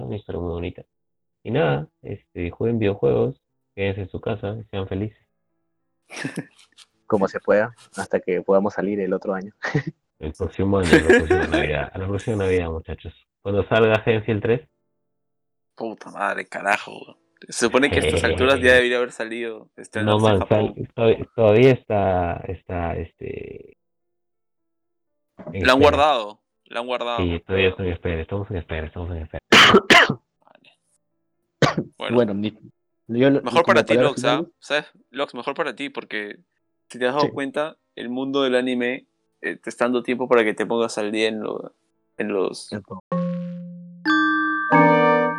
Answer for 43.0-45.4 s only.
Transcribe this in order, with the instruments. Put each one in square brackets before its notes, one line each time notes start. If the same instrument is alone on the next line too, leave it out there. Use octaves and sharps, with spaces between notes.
[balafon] F3
[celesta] D#4 [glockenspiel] D6 G6 A6
[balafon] E3 C#4 D4 [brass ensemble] B3 A#4 D5 [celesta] A#5 C#7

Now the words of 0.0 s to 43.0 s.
una historia muy bonita. Y nada, este, jueguen videojuegos, quédense en su casa y sean felices. Como se pueda, hasta que podamos salir el otro año. El próximo año, la próxima Navidad, a la próxima Navidad, muchachos. Cuando salga Enfield 3, Puta madre, carajo. Se supone que a estas alturas ya debería haber salido. no man, sal- todavía está, está, este... en La han espera. guardado. La han guardado. Sí, todavía estoy en espera, estamos en espera, estamos en espera. Vale. Bueno, Bueno, ni- yo mejor para ti, Lox, ¿ah? finales, ¿Sabes? Lox, mejor para ti, porque si te has dado Sí. cuenta, el mundo del anime eh, te está dando tiempo para que te pongas al día en, lo- en los